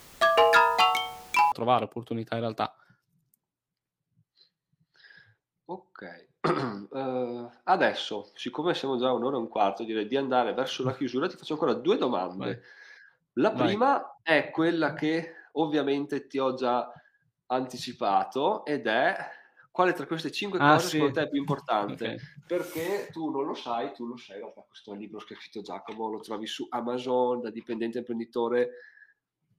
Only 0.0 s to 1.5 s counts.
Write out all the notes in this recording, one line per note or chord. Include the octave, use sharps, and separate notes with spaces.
E5 D6 G#6
A#4 E5 G#5 C6
A#5 B5 D#6 F6 G#6 A6
F#5 A5 C#6 E6 F7
C#7 G7
G#5 B5 D7